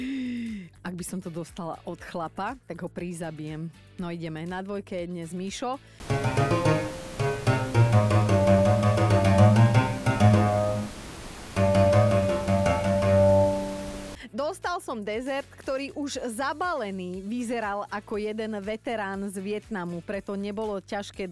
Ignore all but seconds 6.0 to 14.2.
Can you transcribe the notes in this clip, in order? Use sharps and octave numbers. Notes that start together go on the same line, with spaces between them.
C#3
C3
C#3
F3
D#3
C#3
C3
A#2
G#2
G#2
G2
G2
G#2
G#2
G#2
G2
G2
G#2
A#2
C3
C3
G#2
G#2
G2
G2
G#2
G2
F2
G2
F2
G2
G2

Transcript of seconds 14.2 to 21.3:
Dostal som dezert, ktorý už zabalený vyzeral ako jeden veterán z Vietnamu, preto nebolo ťažké